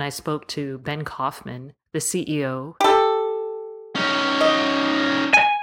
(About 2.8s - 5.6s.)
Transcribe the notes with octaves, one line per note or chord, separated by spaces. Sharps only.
G4 A4
C#4 D#4
D#5
G#5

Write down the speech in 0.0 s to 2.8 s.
I spoke to Ben Kaufman, the CEO,